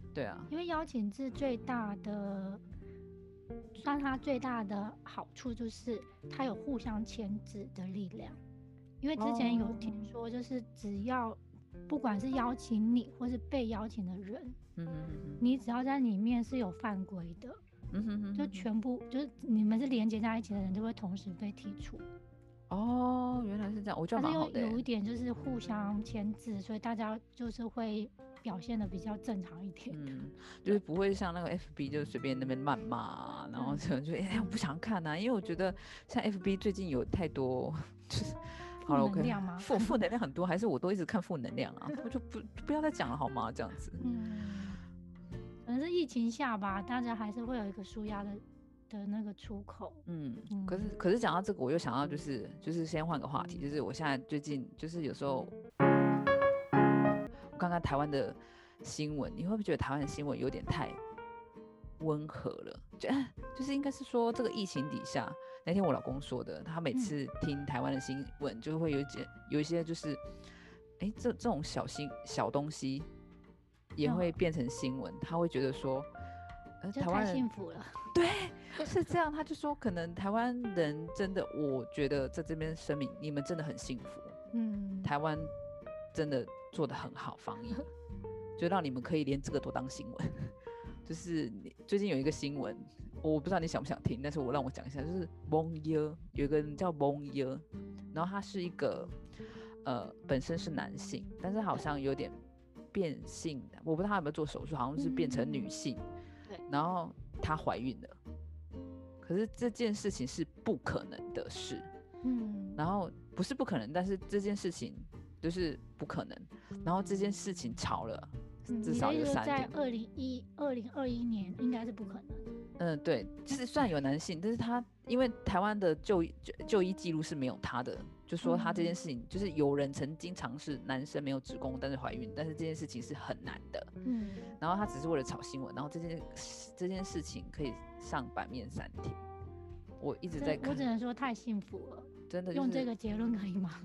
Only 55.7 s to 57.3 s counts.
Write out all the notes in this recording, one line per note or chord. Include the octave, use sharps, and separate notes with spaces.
C#3 F3 G#3 C#5
C#5
C#5
C#3 F3 G#3 G#5
D#5